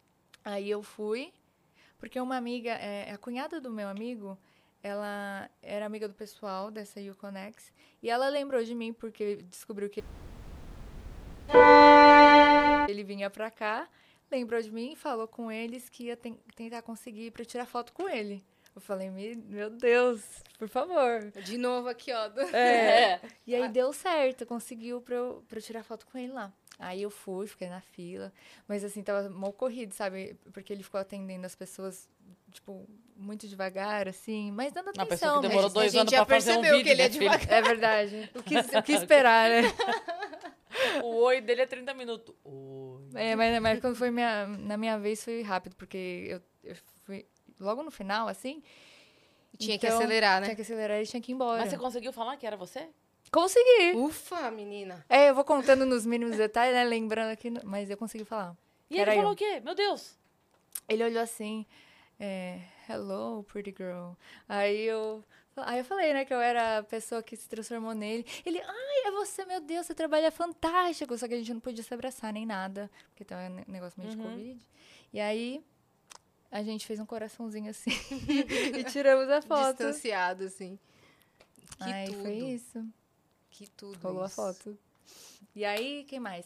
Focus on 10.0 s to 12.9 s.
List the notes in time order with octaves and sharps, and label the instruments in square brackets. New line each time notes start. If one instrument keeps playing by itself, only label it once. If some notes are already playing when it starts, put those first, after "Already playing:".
[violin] D4 [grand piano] B4